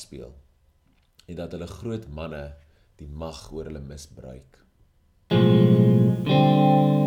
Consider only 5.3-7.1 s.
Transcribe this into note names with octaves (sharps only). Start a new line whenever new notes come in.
B1 A2 F3 G#3
D3 G3 C4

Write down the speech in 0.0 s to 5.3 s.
speel en dat hulle groot manne die mag oor hulle misbruik.